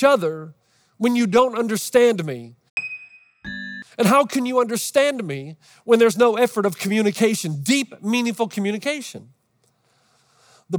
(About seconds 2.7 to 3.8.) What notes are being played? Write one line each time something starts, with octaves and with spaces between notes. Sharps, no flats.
D#7
G3 B3 G#6 A6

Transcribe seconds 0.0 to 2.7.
other when you don't understand me?